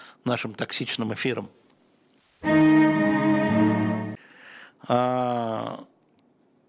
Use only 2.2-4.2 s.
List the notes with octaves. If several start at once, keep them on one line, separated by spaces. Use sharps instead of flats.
D#3 A3 D#4
C#3 G#3 D#4
A2 F#3 A3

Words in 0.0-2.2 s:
нашим токсичным эфиром.